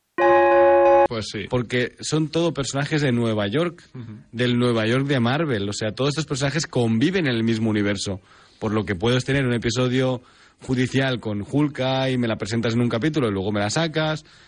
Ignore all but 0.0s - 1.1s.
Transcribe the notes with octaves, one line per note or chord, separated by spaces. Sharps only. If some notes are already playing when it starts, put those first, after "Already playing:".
F4 C#5 G#5
F4 C#5 G#5
F4 C#5 G#5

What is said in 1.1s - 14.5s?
Pues sí. Porque son todo personajes de Nueva York, del Nueva York de Marvel. O sea, todos estos personajes conviven en el mismo universo. Por lo que puedes tener un episodio judicial con Hulka y me la presentas en un capítulo y luego me la sacas.